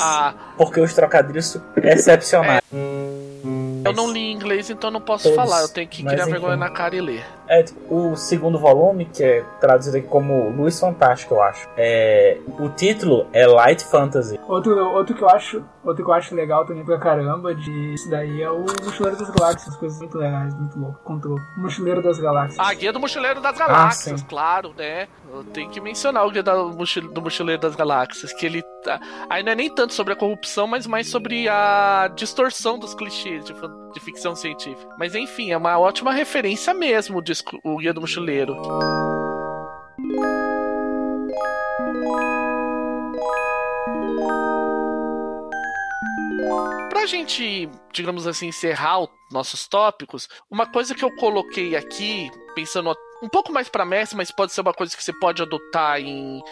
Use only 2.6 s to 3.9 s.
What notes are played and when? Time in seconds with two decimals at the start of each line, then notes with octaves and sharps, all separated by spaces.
2.72 C#3
3.43 C3